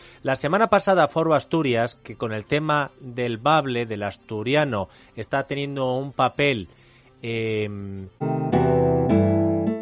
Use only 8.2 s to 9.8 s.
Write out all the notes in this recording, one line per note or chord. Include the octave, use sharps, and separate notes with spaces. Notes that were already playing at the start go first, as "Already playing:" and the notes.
Already playing: C3 D#3 A3
E2 C3 E3 B3 F#4
G2 E3 A3 E4
A3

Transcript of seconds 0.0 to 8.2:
La semana pasada Foro Asturias, que con el tema del bable, del asturiano, está teniendo un papel eh,